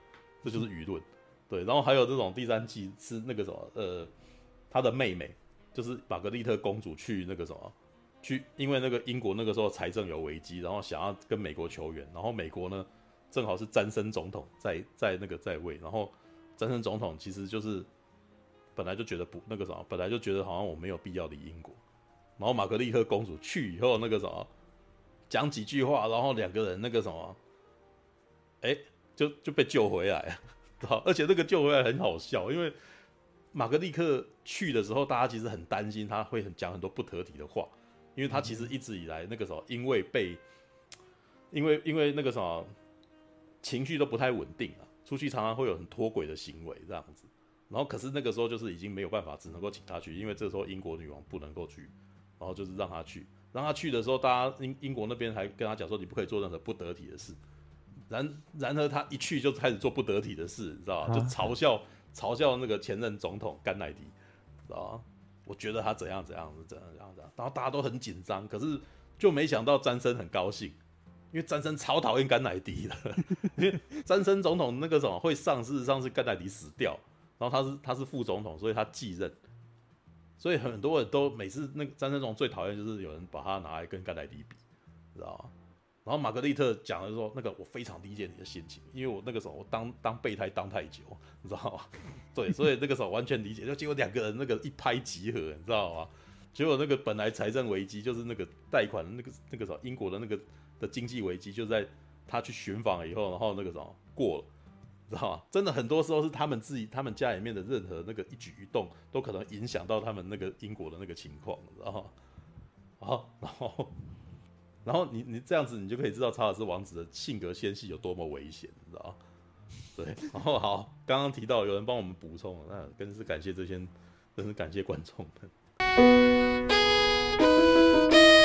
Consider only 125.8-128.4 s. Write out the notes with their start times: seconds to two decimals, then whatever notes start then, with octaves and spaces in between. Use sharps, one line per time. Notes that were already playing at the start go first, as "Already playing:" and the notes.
Already playing: F#4
125.97 B3
126.69 G#4
127.40 D#4 B4
127.57 E4
127.75 E4
127.93 D#4
128.11 E4 D#5